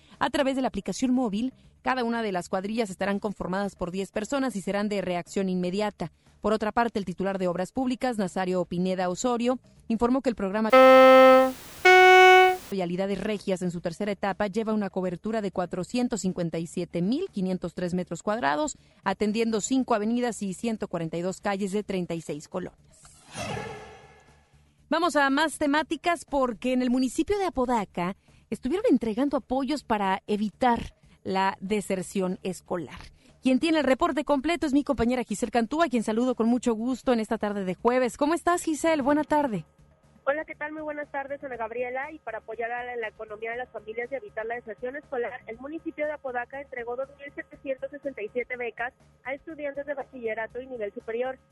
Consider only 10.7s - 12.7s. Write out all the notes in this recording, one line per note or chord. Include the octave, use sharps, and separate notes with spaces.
C4
F#4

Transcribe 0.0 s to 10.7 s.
a través de la aplicación móvil. Cada una de las cuadrillas estarán conformadas por 10 personas y serán de reacción inmediata. Por otra parte, el titular de Obras Públicas, Nazario Pineda Osorio, informó que el programa